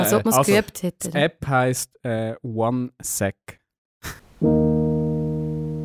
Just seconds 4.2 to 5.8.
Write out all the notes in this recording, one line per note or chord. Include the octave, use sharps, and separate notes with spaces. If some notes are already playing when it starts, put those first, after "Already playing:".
D#2 D#3 A#3 D#4